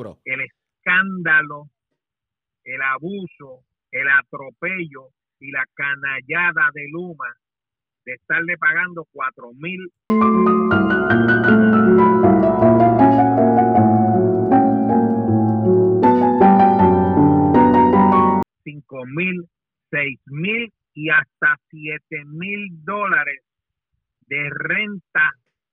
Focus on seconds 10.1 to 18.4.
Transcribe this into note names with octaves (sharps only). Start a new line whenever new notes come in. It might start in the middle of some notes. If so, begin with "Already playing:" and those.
Already playing: A3 C6
D6
F#3
D#6
C2 F6
F#6
A#2 G6
F#6
F#6
A3 F6
E6
F#3
B5
C2 F5
E5
A#2 E5
F5
C#4 G#5
F#5
A#3 E5
F#5
A2 F#5
F#3 F#5
C#4 G5
A#3 G#5
A2
F#3
B3 A5
G#5
G3 G5
G5
F#2 A5
D3
B3 A#5
A#5
G3 B5
C#6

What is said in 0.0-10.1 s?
el escándalo, el abuso, el atropello y la canallada de Luma de estarle pagando cuatro mil,